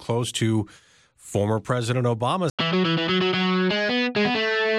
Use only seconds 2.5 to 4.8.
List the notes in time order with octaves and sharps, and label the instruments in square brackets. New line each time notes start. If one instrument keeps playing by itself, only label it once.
[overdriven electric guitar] E3
F#3
E3
E3
F#3
F#3
F#3
G#3
B3
G#3
B3
A3